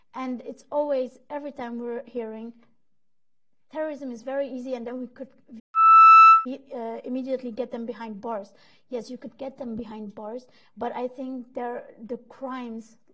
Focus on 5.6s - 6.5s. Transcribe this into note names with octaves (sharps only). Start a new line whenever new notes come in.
E6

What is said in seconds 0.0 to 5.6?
and it's always, every time we're hearing, terrorism is very easy and then we could